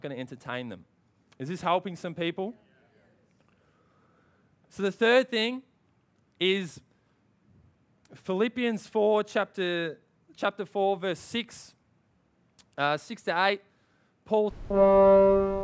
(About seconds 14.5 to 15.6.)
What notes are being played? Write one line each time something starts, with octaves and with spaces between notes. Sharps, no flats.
G3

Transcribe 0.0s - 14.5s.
going to entertain them. Is this helping some people? So the third thing is Philippians 4, chapter, chapter 4, verse 6, uh, 6 to 8. Paul